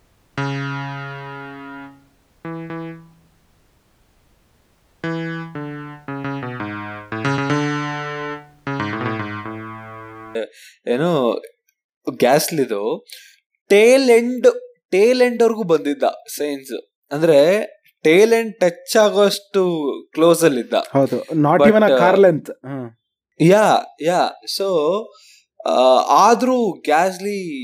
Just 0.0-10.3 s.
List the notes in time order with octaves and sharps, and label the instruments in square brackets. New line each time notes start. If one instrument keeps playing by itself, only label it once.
[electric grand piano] C#3
E3
E3
E3
D3
C#3
C#3
B2
G#2
A2
C#3
C#3
D3
C#3
G#2
A2
B2
A2
G#2
A2